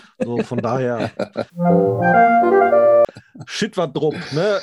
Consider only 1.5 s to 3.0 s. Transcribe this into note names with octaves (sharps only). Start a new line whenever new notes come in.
F3
F5
G2
A#2
F3 G5
A#3 F5
A#3
G2 F4
G4
A#3 F5
A#2 D5
A#2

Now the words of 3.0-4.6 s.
shit war Druck, ne?